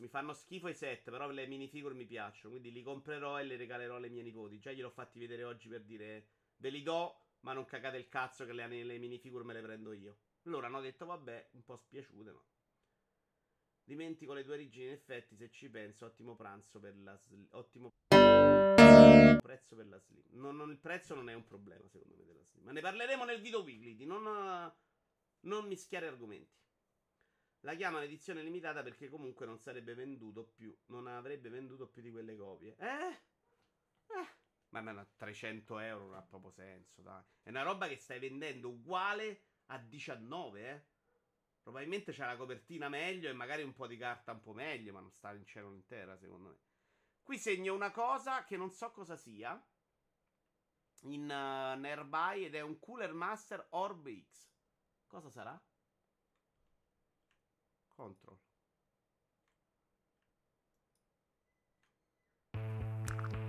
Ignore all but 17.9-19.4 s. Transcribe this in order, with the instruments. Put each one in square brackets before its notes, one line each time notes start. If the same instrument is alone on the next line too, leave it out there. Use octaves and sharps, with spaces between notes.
[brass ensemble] G1 [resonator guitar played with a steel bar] G3
[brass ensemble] D2 [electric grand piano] A#3 [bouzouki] D#4 D5 E5